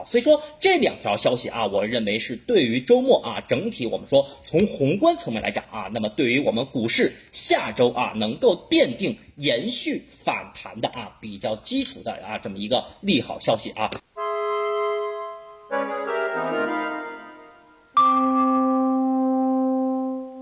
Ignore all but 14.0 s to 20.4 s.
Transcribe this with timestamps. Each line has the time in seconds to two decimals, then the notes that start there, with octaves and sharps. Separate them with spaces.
14.18 G#4 E5 C6
15.72 G#3 C#4 B4 C#5 D5
15.87 G#3 G#4
16.07 G4 A#4 E5 F6
16.34 E3 B3 C4 D#4
16.52 D2 D#4 F4 A#4 F6
16.67 D#4 F5 B5
17.97 C4 D6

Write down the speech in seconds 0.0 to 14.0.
所以说这两条消息啊，我认为是对于周末啊整体我们说从宏观层面来讲啊，那么对于我们股市下周啊能够奠定延续反弹的啊比较基础的啊这么一个利好消息啊。